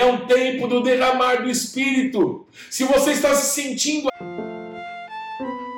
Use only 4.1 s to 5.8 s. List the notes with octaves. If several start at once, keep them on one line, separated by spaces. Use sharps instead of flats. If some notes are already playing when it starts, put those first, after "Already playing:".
Already playing: F5
F3
A3
F5
A5
C4
B3 B5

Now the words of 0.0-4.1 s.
um tempo do derramar do espírito. Se você está se sentindo